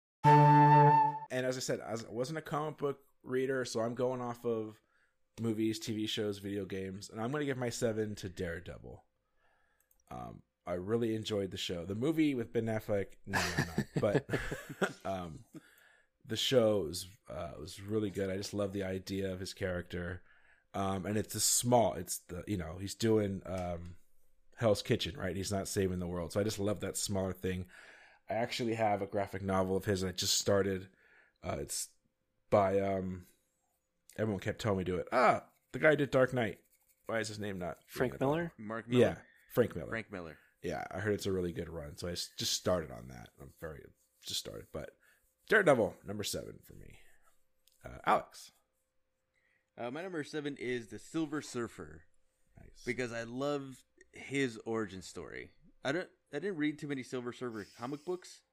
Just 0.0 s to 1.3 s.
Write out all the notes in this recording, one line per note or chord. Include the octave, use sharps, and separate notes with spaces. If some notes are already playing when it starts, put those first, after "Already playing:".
D3 A5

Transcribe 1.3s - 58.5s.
And as I said, I wasn't a comic book reader, so I'm going off of movies, TV shows, video games, and I'm going to give my seven to Daredevil. Um, I really enjoyed the show. The movie with Ben Affleck, no, but um, the show was uh, was really good. I just love the idea of his character, um, and it's a small. It's the you know he's doing um, Hell's Kitchen, right? He's not saving the world, so I just love that smaller thing. I actually have a graphic novel of his. I just started. Uh, it's by um. Everyone kept telling me to do it. Ah, the guy who did Dark Knight. Why is his name not Frank Miller. Mark Miller. Yeah, Frank Miller. Frank Miller. Yeah, I heard it's a really good run, so I just started on that. I'm very just started, but Daredevil number seven for me. Uh, Alex, Uh, my number seven is the Silver Surfer nice. because I love his origin story. I don't. I didn't read too many Silver Surfer comic books.